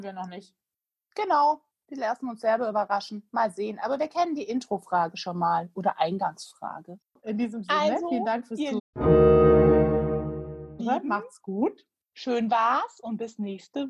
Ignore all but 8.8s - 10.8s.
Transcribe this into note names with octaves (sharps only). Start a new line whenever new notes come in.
D2 D#3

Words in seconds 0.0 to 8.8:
wir noch nicht. Genau. Wir lassen uns selber überraschen. Mal sehen. Aber wir kennen die Introfrage schon mal oder Eingangsfrage. In diesem Sinne, Also, vielen Dank fürs Zuhören.